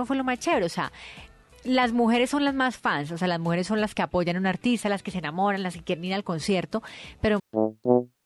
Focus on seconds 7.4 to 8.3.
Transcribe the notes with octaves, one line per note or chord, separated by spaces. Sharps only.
A2
B2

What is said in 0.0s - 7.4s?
no fue lo más chévere, o sea, las mujeres son las más fans, o sea, las mujeres son las que apoyan a un artista, las que se enamoran, las que quieren ir al concierto, pero